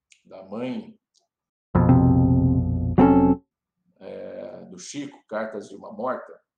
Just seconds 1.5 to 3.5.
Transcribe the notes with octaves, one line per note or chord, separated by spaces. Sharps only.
A#1 F2 B2
C3
F1 F#3 C4 C#4 A4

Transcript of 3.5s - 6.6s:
é, do Chico, Cartas de uma Morta,